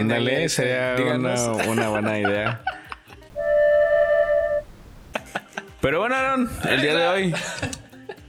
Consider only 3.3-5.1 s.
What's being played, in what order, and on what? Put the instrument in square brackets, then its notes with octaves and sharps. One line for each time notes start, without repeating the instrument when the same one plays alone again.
[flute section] D5 E5